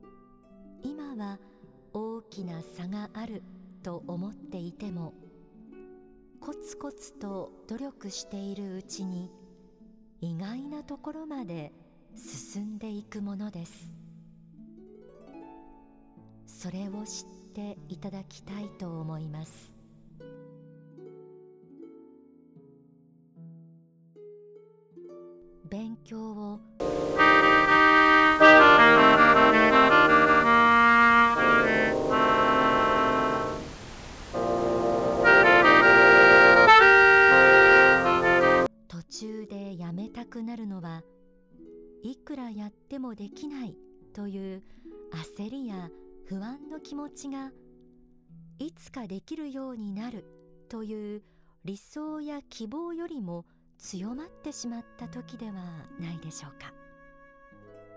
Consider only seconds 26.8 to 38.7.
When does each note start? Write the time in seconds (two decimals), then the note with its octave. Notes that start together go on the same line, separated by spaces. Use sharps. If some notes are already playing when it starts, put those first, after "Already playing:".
Already playing: D#2 D3 F3
27.17 D#4 G4
27.41 D#4 G4
27.66 D#4 G4
28.40 D#2 D#3 D#4 G4
28.59 D4 F4
28.78 A#3
28.96 A3 C4
29.14 A#3 D4
29.33 A3 C4
29.51 A3
29.70 A3 C4
29.89 D4 F4
30.07 A#3 D4
30.25 A#3 D4
30.44 A#3
31.36 D2 C3 D#3 A#3
31.62 A3
32.10 A3 C4
34.33 C2 A#2 F3
35.25 G4 A#4
35.43 F4 A4
35.62 D#4 G4
35.81 G4 A#4
36.55 A#4
36.67 A4
36.78 G4 A#4
37.29 F2 C3 F3
38.03 F4 A4
38.21 F4 A4
38.40 D#4 G4